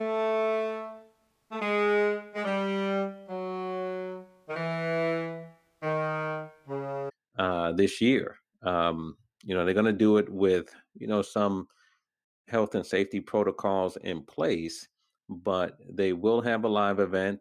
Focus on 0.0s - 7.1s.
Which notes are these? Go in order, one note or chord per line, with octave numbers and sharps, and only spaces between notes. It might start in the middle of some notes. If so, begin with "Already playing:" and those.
Already playing: A3
A3
G#3
G#3
G3
F#3
D#3
E3
D#3
C#3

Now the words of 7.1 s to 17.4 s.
uh, this year. Um, you know, they're going to do it with you know some health and safety protocols in place, but they will have a live event.